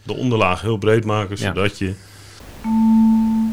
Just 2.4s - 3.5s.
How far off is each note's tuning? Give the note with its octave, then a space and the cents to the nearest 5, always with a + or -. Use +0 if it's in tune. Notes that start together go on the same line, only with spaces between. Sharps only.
A3 +20